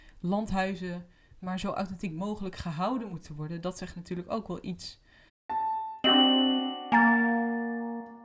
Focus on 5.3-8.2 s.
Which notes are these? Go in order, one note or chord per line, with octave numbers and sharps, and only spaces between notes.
A5
C4 D4 F#4 D#5 F#7
A#3 G#5 A#5 A6